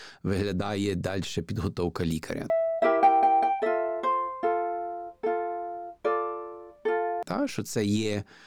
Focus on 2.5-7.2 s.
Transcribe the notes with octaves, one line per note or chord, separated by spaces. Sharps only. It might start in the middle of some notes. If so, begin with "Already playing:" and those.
Already playing: E5
E4 G4 A#4 E5
G5
G5
G5
F4 A4 E5
C5
F4 A4
F4 A4
F4 A4 D5
F4 A4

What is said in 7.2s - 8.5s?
Та? Що це є